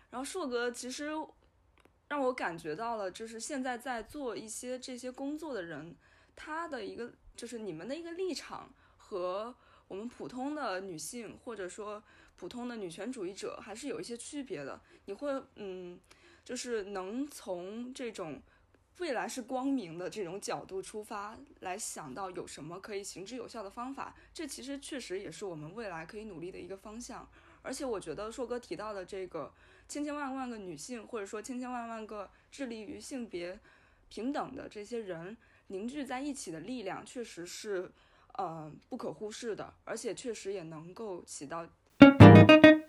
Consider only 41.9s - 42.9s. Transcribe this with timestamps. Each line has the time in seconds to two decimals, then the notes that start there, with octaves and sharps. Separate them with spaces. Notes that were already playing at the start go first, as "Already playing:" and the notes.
42.02 C#4
42.20 G#2 E3 G3 A#3 D4
42.35 D#4
42.49 D#4
42.64 D#4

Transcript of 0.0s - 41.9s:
然后硕哥其实让我感觉到了，就是现在在做一些这些工作的人，他的一个就是你们的一个立场和。我们普通的女性，或者说普通的女权主义者，还是有一些区别的。你会，嗯，就是能从这种未来是光明的这种角度出发，来想到有什么可以行之有效的方法。这其实确实也是我们未来可以努力的一个方向。而且我觉得硕哥提到的这个千千万万个女性，或者说千千万万个致力于性别平等的这些人凝聚在一起的力量，确实是。嗯，不可忽视的，而且确实也能够起到